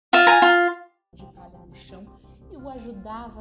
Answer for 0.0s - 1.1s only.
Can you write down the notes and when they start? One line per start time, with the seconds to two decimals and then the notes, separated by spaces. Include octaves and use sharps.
0.13 F4 E5
0.27 G#5 A#5
0.42 F4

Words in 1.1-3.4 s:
de palha no chão e o ajudava